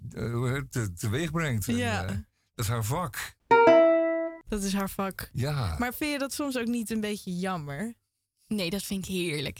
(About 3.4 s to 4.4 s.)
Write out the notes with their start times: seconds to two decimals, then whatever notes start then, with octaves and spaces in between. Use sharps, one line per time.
3.51 A#4
3.67 E4